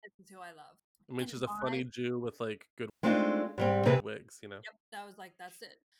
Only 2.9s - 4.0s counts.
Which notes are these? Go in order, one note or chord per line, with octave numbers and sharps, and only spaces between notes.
G#3 A3 C4 D4 D#4 F4
G#2 G3 C4
C3 E3 G#4 B4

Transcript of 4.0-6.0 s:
wigs, you know? Yep, that was like, "That's it."